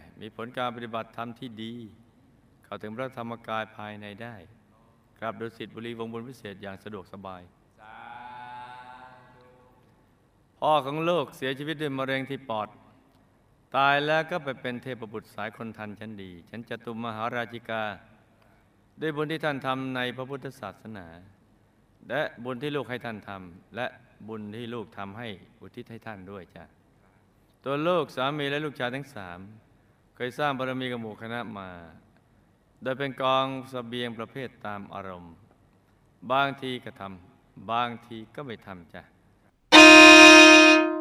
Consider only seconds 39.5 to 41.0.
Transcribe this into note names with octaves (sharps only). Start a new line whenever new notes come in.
D#4 F4